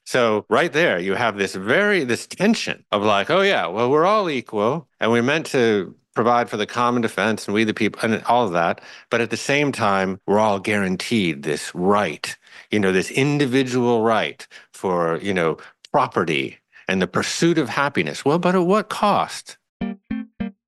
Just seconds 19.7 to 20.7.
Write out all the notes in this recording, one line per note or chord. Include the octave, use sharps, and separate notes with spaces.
G3 A#3
A3 C4
G3 A#3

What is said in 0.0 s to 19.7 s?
So, right there, you have this very, this tension of like, oh, yeah, well, we're all equal and we're meant to provide for the common defense and we the people and all of that. But at the same time, we're all guaranteed this right, you know, this individual right for, you know, property and the pursuit of happiness. Well, but at what cost?